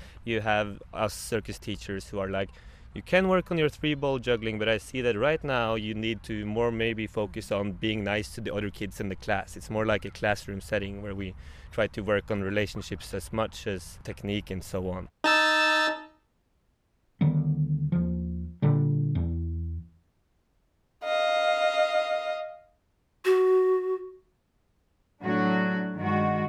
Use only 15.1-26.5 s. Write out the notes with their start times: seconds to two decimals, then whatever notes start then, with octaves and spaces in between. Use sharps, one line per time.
15.24 D#4 A5 E6
17.21 D2 D#3 G3 B3
17.92 D#2 F3
18.62 A#2 D3 G3
19.15 E2
21.04 D#5 F5
23.25 F#4
25.22 A2 F#3 D4 F#4
25.95 G2 D#3 G#3 F#4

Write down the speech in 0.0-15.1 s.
you have us circus teachers who are like you can work on your three ball juggling, but I see that right now you need to more maybe focus on being nice to the other kids in the class. It's more like a classroom setting where we try to work on relationships as much as technique and so on.